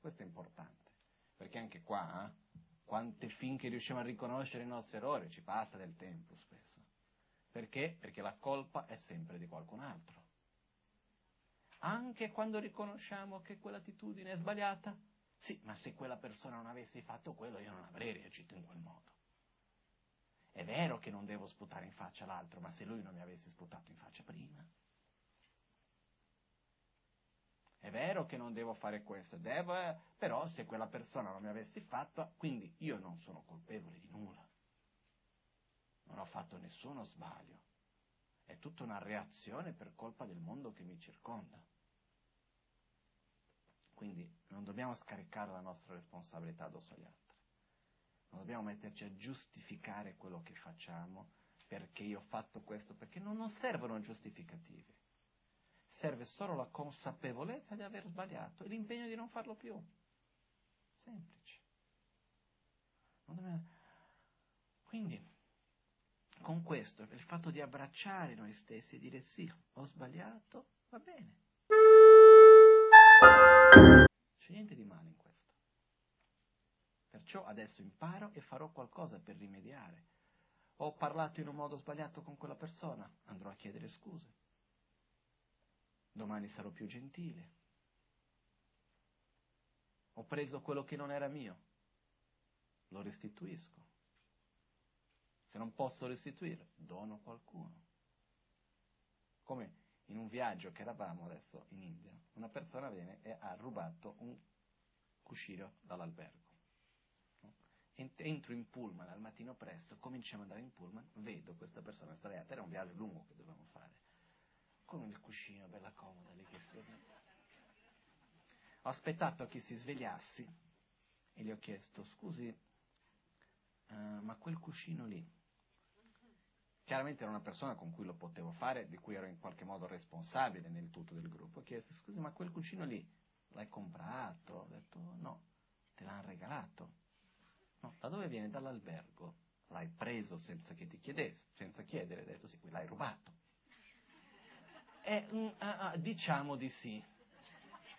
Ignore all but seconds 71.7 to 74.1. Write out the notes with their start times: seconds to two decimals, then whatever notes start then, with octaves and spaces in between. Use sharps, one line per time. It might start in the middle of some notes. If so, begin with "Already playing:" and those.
71.72 A4
72.93 A5
73.22 C5 D#6 F6
73.72 D1 G6